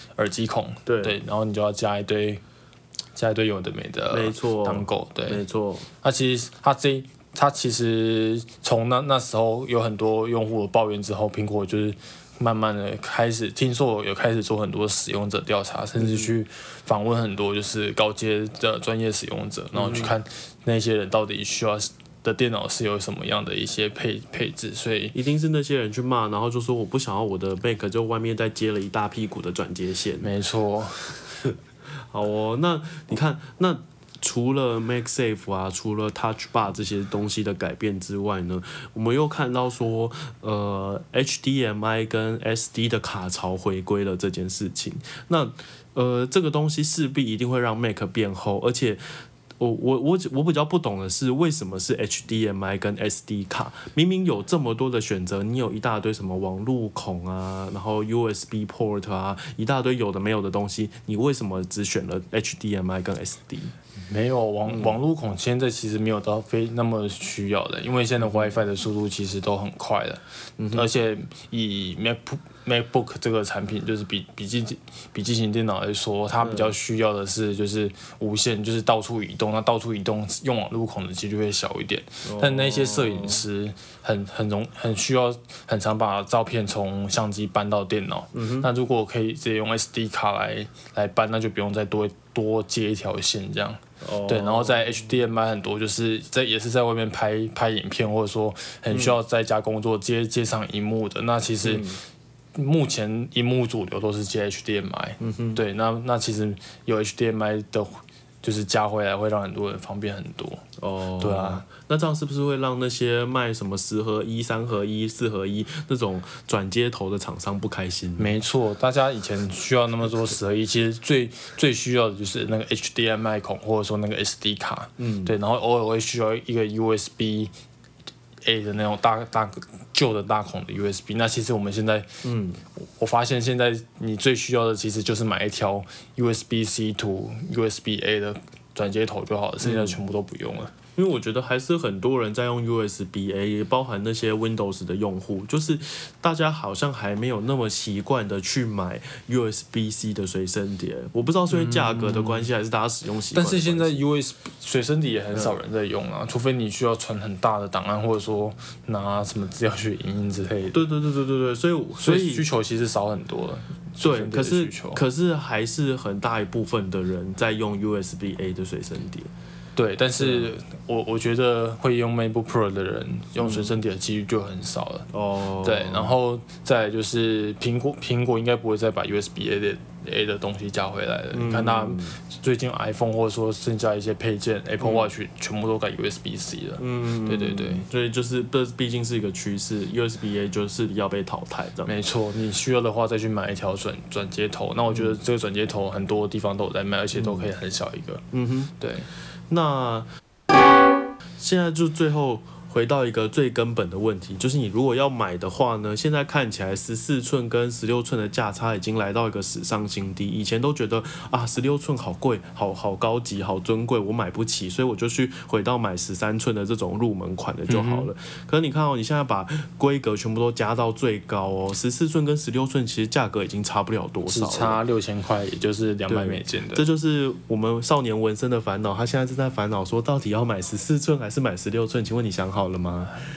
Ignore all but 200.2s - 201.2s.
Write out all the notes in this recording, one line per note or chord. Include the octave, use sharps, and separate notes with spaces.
B3 C#4 G4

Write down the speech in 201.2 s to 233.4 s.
现在就最后回到一个最根本的问题，就是你如果要买的话呢，现在看起来十四寸跟十六寸的价差已经来到一个史上新低。以前都觉得啊，十六寸好贵，好好高级，好尊贵，我买不起，所以我就去回到买十三寸的这种入门款的就好了。可是你看哦，你现在把规格全部都加到最高哦，十四寸跟十六寸其实价格已经差不了多只少了。差六千块，也就是两百对美金的这。就是我们少年纹身的烦恼。他现在正在烦恼说，到底要买十四寸还是买十六寸？请问你想好了吗？